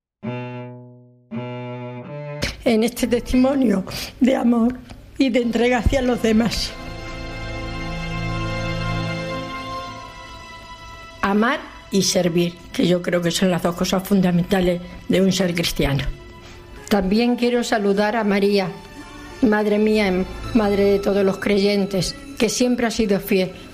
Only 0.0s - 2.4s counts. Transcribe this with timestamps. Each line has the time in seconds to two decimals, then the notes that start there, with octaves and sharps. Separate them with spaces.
0.23 B2
1.32 B2
2.05 D3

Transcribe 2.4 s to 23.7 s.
en este testimonio de amor y de entrega hacia los demás. Amar y servir, que yo creo que son las dos cosas fundamentales de un ser cristiano. También quiero saludar a María, Madre mía, Madre de todos los creyentes, que siempre ha sido fiel.